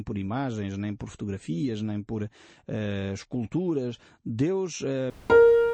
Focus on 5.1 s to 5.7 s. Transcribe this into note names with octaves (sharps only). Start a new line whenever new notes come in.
A#4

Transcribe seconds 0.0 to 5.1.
por imagens, nem por fotografias, nem por uh, esculturas. Deus uh,